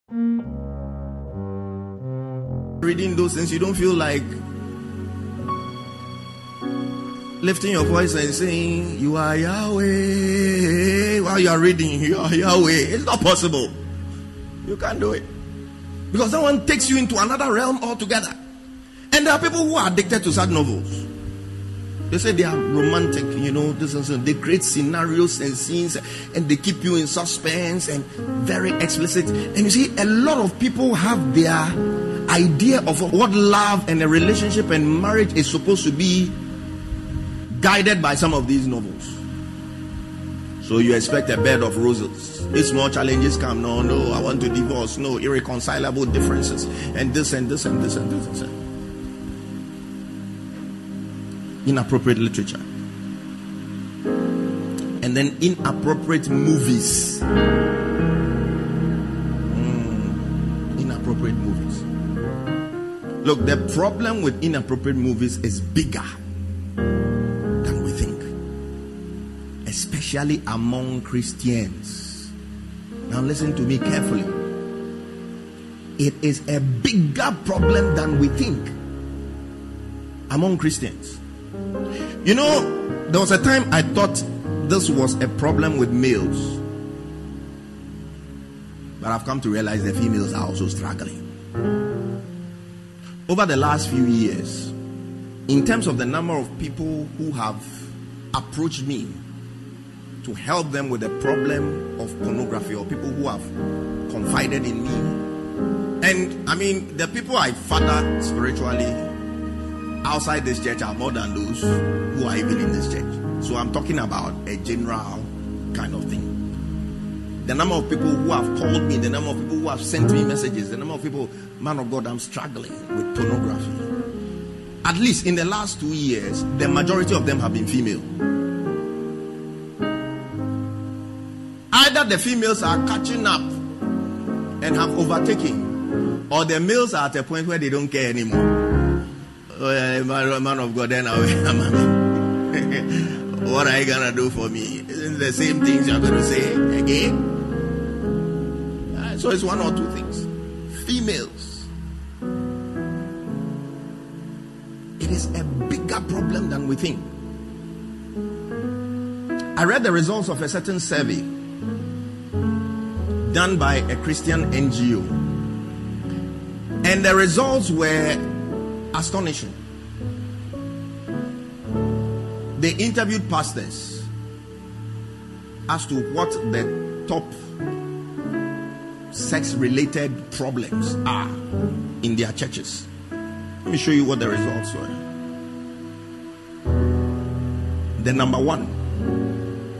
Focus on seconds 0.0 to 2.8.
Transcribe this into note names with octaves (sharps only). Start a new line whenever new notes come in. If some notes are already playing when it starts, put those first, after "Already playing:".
A#3
C#2
G2
C3
F1